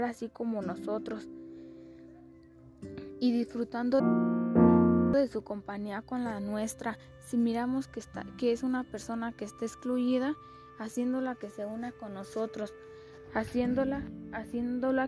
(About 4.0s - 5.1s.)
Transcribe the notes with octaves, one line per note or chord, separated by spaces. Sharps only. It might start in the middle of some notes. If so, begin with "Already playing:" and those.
Already playing: F3 A#3 D#4 F#4
F2 F3 A#3 D#4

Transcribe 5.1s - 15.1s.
de su compañía con la nuestra. Si miramos que, está, que es una persona que está excluida, haciéndola que se una con nosotros, haciéndola, haciéndola